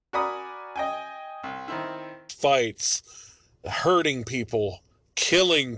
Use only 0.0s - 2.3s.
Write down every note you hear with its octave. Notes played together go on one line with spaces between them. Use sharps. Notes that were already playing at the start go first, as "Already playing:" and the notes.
F#4 A#4 D5 G#5 B5 D#6
D#5 G5 G#5
C2
D#3 C4 E4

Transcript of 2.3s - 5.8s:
fights, hurting people, killing